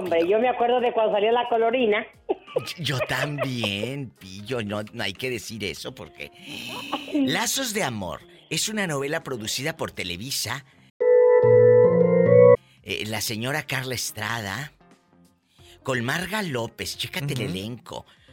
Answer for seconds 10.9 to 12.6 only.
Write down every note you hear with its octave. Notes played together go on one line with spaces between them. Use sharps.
A4 B4
A#2 A4 B4
F3 C5
B4
A#4 C5
A#2 B4 C#5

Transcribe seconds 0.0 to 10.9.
hombre, yo me acuerdo de cuando salió la colorina. Yo también, pillo, no, no hay que decir eso porque... Lazos de Amor es una novela producida por Televisa,